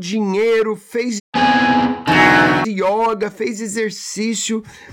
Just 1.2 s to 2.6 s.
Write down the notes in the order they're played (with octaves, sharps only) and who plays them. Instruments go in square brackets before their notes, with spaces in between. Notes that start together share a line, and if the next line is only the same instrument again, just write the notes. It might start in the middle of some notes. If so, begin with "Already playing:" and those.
[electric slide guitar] B3 C4 G#4 [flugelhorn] G#5
[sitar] E2 F#3 [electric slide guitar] D3 D#4 [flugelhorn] G#5